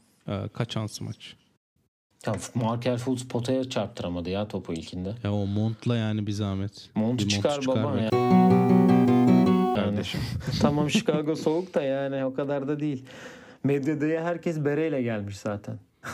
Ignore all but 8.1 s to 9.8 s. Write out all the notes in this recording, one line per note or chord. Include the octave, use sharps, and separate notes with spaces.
B2 F#4
F#3
B2 G4
F#3
B2 G4
B2 F4
F#3 E4
F#3 F#4